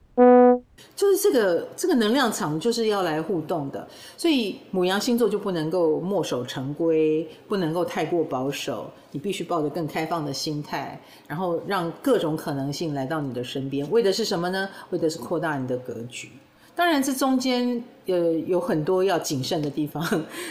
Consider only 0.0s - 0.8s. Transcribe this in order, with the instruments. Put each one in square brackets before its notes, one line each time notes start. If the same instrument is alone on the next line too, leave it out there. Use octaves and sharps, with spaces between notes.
[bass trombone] B3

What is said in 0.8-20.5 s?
就是这个这个能量场就是要来互动的，所以母羊星座就不能够墨守成规，不能够太过保守，你必须抱着更开放的心态，然后让各种可能性来到你的身边，为的是什么呢？为的是扩大你的格局。当然，这中间呃有很多要谨慎的地方。